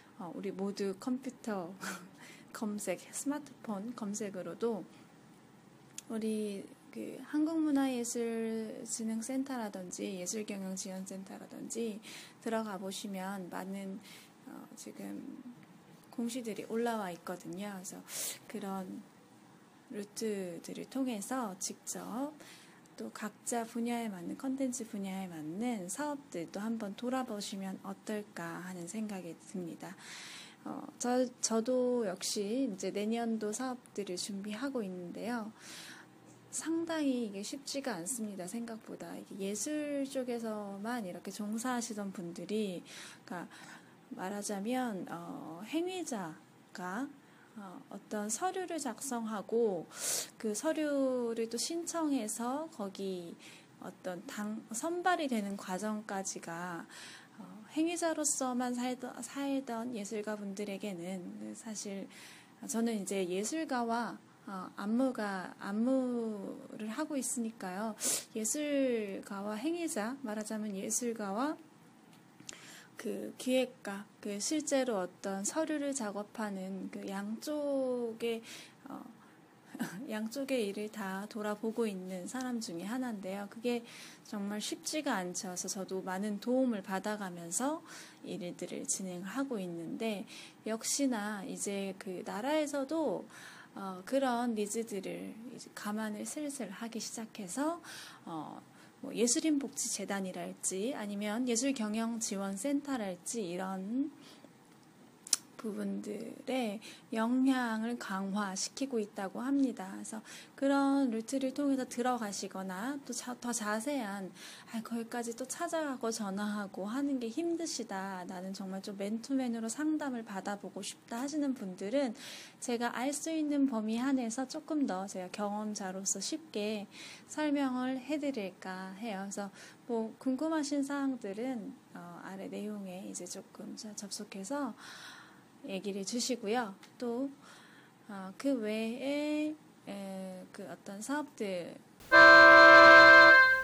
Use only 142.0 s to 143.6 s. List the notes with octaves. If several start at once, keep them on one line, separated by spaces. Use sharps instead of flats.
E4 C5 D5